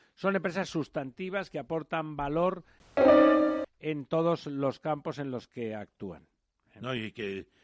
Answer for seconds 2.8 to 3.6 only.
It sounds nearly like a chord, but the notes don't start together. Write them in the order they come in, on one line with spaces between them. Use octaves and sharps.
C#4 C4 D#4 D5